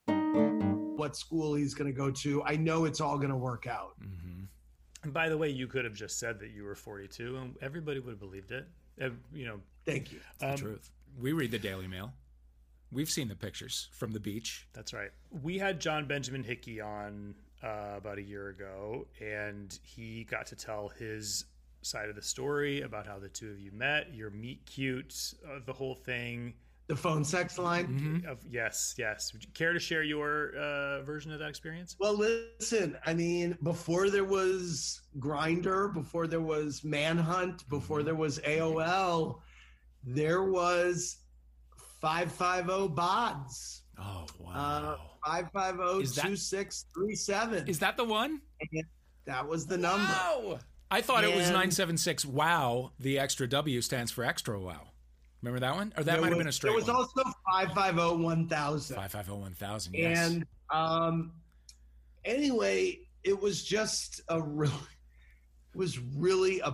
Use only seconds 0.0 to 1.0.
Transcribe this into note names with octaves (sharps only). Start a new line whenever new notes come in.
G2 D#4 D#5
D3 A3 D4
G2